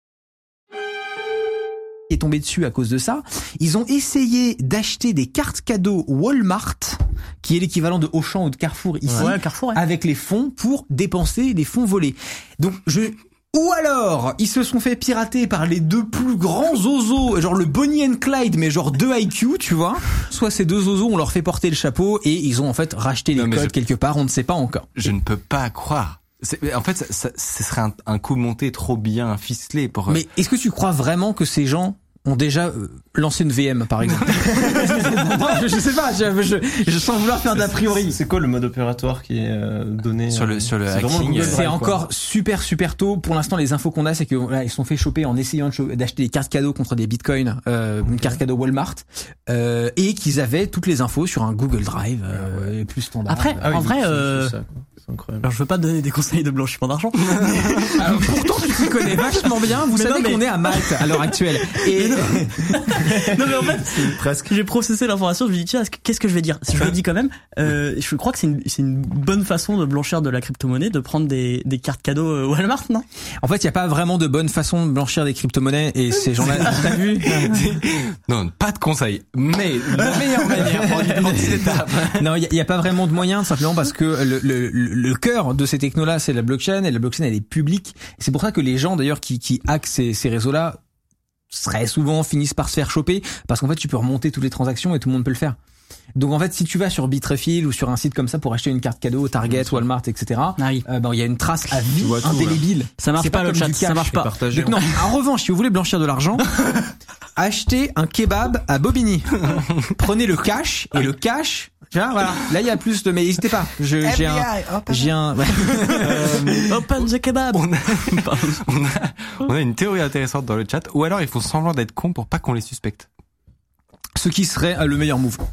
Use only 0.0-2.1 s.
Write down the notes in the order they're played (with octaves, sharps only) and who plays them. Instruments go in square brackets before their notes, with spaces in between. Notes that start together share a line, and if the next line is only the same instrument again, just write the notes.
[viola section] G#4 G5
[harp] A4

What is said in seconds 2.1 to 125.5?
est tombé dessus à cause de ça ils ont essayé d'acheter des cartes cadeaux Walmart qui est l'équivalent de Auchan ou de Carrefour ici Ouais, Carrefour. ouais. avec les fonds pour dépenser les fonds volés. Donc je ou alors, ils se sont fait pirater par les deux plus grands zozos, genre le Bonnie and Clyde, mais genre deux IQ, tu vois. Soit ces deux zozos, on leur fait porter le chapeau et ils ont en fait racheté les Non, codes je- quelque part, on ne sait pas encore. Je ne peux pas croire. En fait, ça, ça- ce serait un, un coup monté trop bien ficelé pour. Mais est-ce que tu crois vraiment que ces gens ont déjà euh, lancé une VM, par exemple Non, je, je sais pas, je, je, je sens vouloir faire d'a priori. C'est quoi le mode opératoire qui est euh, donné Sur le- euh, sur le hacking, euh, C'est encore super super tôt. Pour l'instant, les infos qu'on a, c'est que voilà, ils sont fait choper en essayant d'acheter des cartes cadeaux contre des bitcoins, euh, une carte cadeau Walmart, euh, et qu'ils avaient toutes les infos sur un Google Drive euh, plus standard. Après, Ah oui, en vrai, euh, ça. C'est incroyable. Alors je veux pas donner des conseils de blanchiment d'argent. Alors, pourtant, tu t'y connais vachement bien. Vous Mais savez mais- qu'on est à Malte à l'heure actuelle. Et non mais en fait, presque. J'ai processé l'information, je me dis tiens, est-ce que- qu'est-ce que je vais dire? Si je le dis quand même, euh, je crois que c'est une, bonne façon de blanchir de la crypto-monnaie, de prendre des, des cartes cadeaux euh, Walmart, non? En fait, il y a pas vraiment de bonne façon de blanchir des crypto-monnaies. Et ces gens-là, t'as vu? Non, pas de conseil. Mais la meilleure manière pour une petite étape. Non, il y, a- il y a pas vraiment de moyen, simplement parce que le, le, le cœur de ces technos-là, c'est la blockchain, et la blockchain, elle est publique. C'est pour ça que les gens, d'ailleurs, qui, qui hackent ces, ces réseaux-là, très souvent finissent par se faire choper, parce qu'en fait, tu peux remonter toutes les transactions et tout le monde peut le faire. Donc en fait, si tu vas sur Bitrefill ou sur un site comme ça pour acheter une carte cadeau, Target, Walmart, etc., Ah oui. euh, ben, il y a une trace à vie indélébile. Ça marche C'est pas, le comme chat, ça marche pas. Partagé, Donc non, en revanche, si vous voulez blanchir de l'argent, achetez un kebab à Bobigny. Prenez le cash et le cash. Tiens, voilà. Là, il y a plus de. Mais n'hésitez pas. Je, j'ai un, j'ai un. ouais. Open the kebab. On a, on, a, on a une théorie intéressante dans le chat. Ou alors, il faut semblant d'être con pour pas qu'on les suspecte. Ce qui serait euh, le meilleur move.